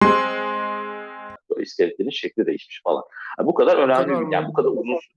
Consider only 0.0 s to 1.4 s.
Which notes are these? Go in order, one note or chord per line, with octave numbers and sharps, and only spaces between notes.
G#3 C4 C6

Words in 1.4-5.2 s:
Böyle iskeletlerin şekli değişmiş falan. Yani bu kadar önemli, yani bu kadar uzun